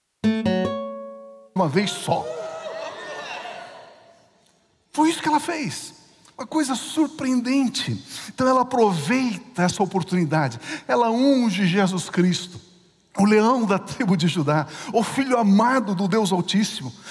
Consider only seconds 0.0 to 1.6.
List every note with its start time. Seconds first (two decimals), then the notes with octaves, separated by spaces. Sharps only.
0.24 A3
0.45 F#3
0.65 C#5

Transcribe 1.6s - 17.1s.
uma vez só. Foi isso que ela fez. Uma coisa surpreendente. Então ela aproveita essa oportunidade. Ela unge Jesus Cristo, o leão da tribo de Judá, o filho amado do Deus Altíssimo.